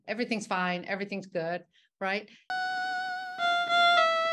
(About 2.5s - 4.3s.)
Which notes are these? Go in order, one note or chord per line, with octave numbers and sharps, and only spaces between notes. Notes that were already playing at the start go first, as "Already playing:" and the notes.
Already playing: F#5
F5
F5
E5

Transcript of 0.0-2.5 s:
Everything's fine. Everything's good. Right.